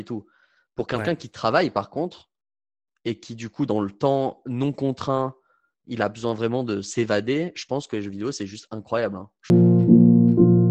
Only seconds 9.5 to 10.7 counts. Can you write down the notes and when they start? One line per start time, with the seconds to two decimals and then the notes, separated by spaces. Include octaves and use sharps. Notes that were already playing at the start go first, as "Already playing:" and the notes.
Already playing: A#2 F3 A#3 F4
9.87 A#2 F3 A#3 F4
10.37 A#2 F3 A#3 F4